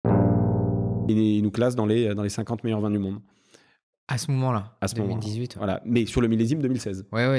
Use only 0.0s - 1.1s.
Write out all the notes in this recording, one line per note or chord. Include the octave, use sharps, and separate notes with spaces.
A#1 G2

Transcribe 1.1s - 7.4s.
il nous classe dans les, dans les 50 meilleurs vins du monde. À ce moment-là, à ce 2018. Voilà, mais sur le millésime 2016. Ouais, ouais,